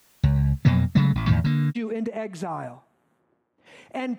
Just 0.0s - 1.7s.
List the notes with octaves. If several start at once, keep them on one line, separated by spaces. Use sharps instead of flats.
C#2
F2 B2 F#3 A#3
C#3 F#3 G#3 A3
A1
E2 A2 D#3
D3 A#3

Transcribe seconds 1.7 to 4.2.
you into exile, and